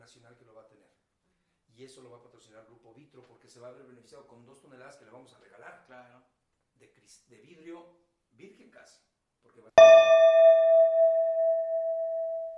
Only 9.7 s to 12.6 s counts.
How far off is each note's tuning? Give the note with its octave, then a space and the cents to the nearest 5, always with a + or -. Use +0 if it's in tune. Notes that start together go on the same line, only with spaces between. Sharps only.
E5 -10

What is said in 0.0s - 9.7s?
nacional que lo va a tener, y eso lo va a patrocinar Grupo Vitro, porque se va a ver beneficiado con dos toneladas que le vamos a regalar Claro. de, de vidrio virgen casi, porque va a